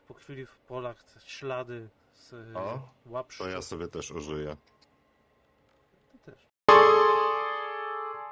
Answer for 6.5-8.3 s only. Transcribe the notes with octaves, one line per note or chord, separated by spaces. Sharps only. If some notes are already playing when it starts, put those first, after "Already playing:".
G#4 A4 D5 C6 C#6 D#6